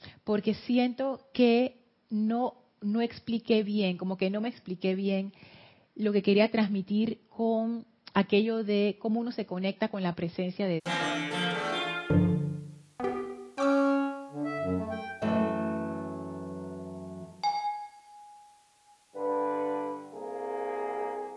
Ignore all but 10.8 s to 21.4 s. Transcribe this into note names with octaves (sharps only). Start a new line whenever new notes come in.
E3 A#3 C4
D3
F3 A#3 A4
E2 A3
F4
G2 D3 F3
B3 G4
C#4 G5 D6 E6
D3
E5
F#2
A3
G5
F#2 E3 F#3 A3 B4 E5
G#5
G2 D3 B4
C2 A#3 G#4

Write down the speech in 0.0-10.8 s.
porque siento que no, no expliqué bien, como que no me expliqué bien lo que quería transmitir con aquello de cómo uno se conecta con la presencia de